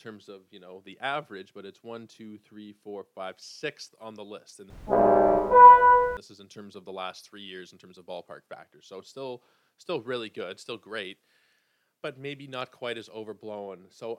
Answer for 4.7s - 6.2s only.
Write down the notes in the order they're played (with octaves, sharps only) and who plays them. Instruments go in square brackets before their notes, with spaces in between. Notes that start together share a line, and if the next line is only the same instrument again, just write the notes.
[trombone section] B1 G3 G#3 G#4
B4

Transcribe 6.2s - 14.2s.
this is in terms of the last three years in terms of ballpark factors. So still, still really good, still great, but maybe not quite as overblown. So